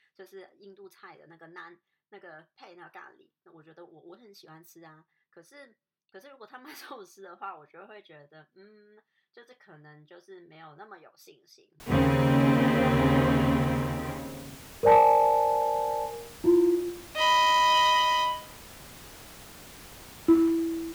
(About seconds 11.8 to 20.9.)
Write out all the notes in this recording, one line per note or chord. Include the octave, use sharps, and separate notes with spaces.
D#2 C#3 C4
A#4 C5 D5 G#5 A5
E4 F4
D#5 B5
E4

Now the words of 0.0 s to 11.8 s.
就是印度菜的那个南那个配那个咖喱，那我觉得我我很喜欢吃啊。可是可是如果他卖 寿司的话，我就会觉得，嗯，就是可能就是没有那么有信心。